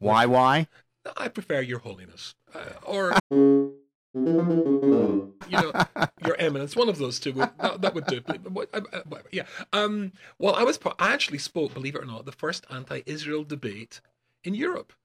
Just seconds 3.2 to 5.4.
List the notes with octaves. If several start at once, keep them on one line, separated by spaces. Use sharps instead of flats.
C#3
C3
E3
F3
E3
C#3
C#3
A#2
G#2
G2